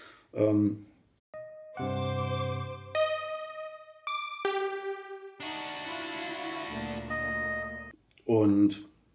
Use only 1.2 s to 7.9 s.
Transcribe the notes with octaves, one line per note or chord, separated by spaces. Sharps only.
D#5
G2 C3 C5 F#5 D6
D#5
D6
G4
D4 D#4 F#4
E4 F4
D2 A#2
D#5